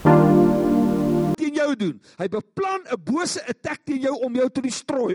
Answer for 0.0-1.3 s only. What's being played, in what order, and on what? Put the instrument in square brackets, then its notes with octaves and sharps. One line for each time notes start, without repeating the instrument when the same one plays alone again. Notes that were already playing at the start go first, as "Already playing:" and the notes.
[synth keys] D#3 G3 A#3 D4 F4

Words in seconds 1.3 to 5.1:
teen jou doen. Hy beplan 'n bose attack teen jou om jou te destrooi